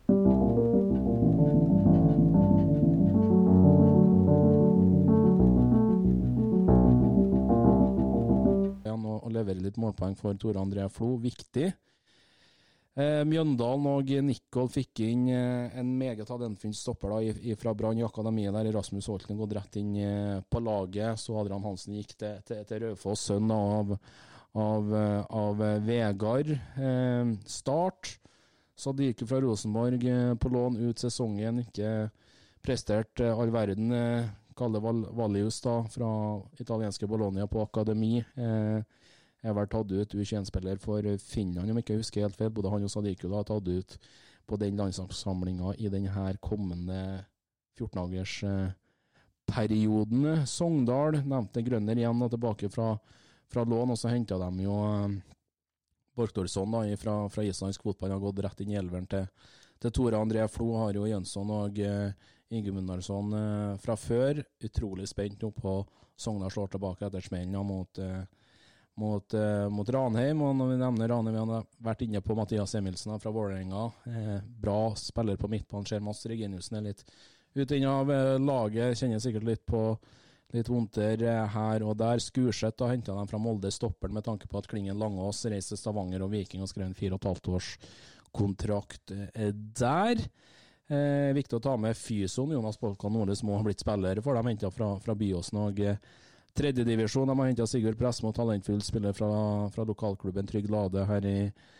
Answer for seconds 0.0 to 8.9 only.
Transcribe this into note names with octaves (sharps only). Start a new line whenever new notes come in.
G3
C2
A#2
A#3
G3
C2
A#2
A1
D3
A1
G2
A1
D3
A1
G2
A1
D3
A1
G2
A3
F#3
F#2
D3
A3
F#3
F#2
D3
A3
F#3
F#2
D3
A3
F#3
B1
B2
A3
F#3
B1
B2
A3
F#3
B1
B2
C2
G3
C2
A#2
C2
G3
C2
A#2
C2
G3